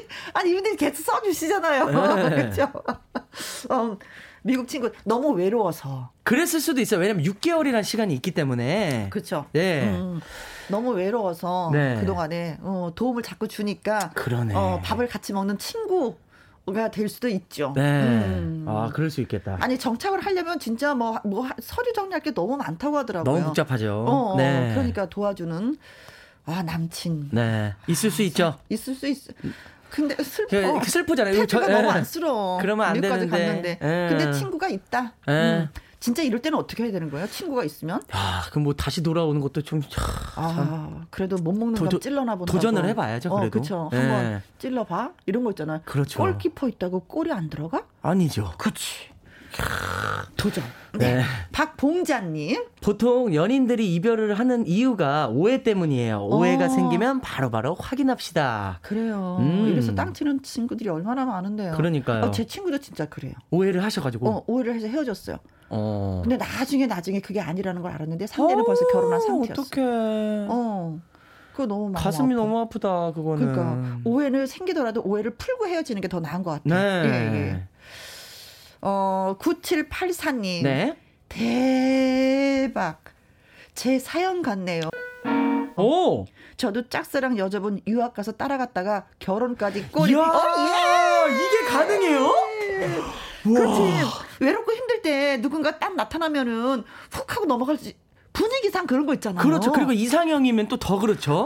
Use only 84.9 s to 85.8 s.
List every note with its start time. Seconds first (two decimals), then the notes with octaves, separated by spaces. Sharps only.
84.93 B4
85.25 A#3 B3 C#4 D#4 A#4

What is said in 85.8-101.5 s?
오! 저도 짝사랑 여자분 유학 가서 따라갔다가 결혼까지 꼬리. 야 어, 예! 이게 가능해요? 그렇지. 외롭고 힘들 때 누군가 딱 나타나면은 훅 하고 넘어갈지. 분위기상 그런 거 있잖아요. 그렇죠. 그리고 이상형이면 또 더 그렇죠.